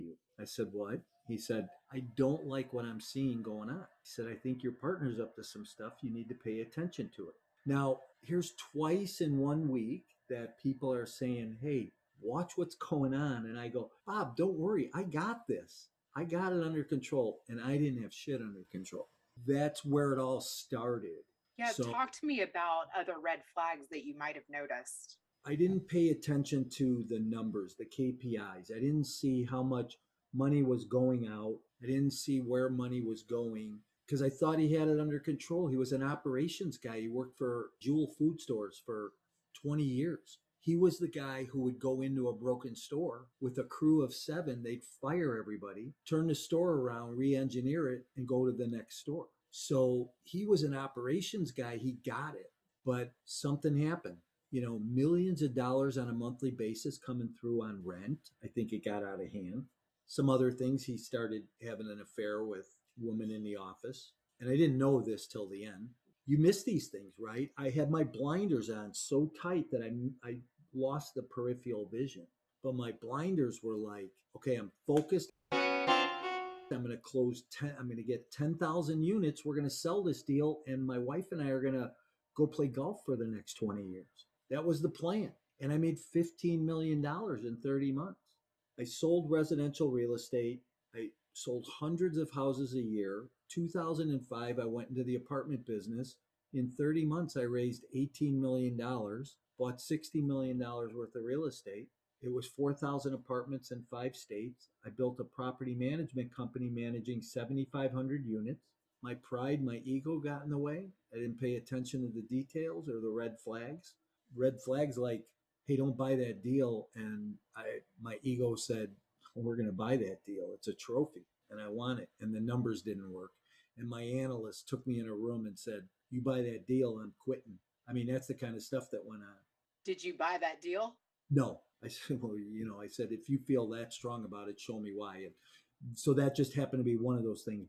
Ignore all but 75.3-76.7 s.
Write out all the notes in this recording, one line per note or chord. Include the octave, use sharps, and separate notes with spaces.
B3 C#4 F#4
C4 D4 F4
F#4